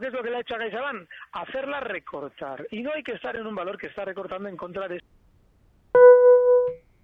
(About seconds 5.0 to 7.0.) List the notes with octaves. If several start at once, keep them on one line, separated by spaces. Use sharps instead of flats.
B4